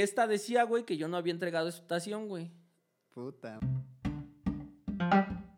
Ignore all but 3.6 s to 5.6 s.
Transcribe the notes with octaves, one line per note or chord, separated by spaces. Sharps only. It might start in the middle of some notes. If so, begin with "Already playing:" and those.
C3
D3
D3
G3
F3
G3
F3